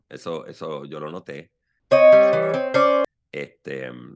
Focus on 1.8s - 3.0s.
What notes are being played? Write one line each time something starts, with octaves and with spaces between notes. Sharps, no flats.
C4 C#5 D#5
G3
E3
C4
C#4 C5 D5